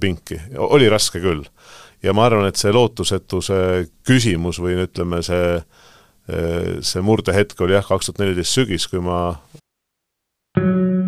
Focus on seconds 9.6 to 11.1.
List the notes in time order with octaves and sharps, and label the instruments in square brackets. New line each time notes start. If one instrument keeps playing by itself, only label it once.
[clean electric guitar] F#3